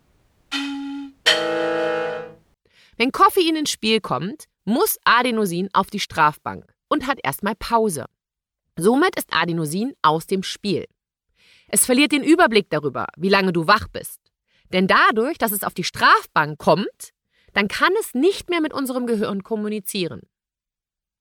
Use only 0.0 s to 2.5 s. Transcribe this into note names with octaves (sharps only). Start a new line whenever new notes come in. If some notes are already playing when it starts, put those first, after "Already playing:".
C#4
A2 D#3 E3 D#5